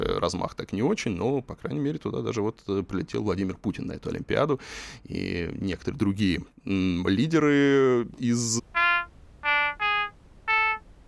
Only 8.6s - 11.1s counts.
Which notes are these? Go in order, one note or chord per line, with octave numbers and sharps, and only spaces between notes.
F4
D4
G#4
A4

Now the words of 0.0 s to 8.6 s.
размах так не очень, но, по крайней мере, туда даже вот э, прилетел Владимир Путин на эту Олимпиаду, и некоторые другие лидеры из